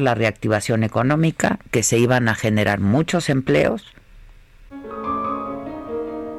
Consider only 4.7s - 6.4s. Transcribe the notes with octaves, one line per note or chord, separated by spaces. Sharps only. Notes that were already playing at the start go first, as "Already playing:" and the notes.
Already playing: C#4 C#6
A3
D#6
C#4 C6 D6
C#4 C#6 D#6
C#3
D#4
A#3
D#4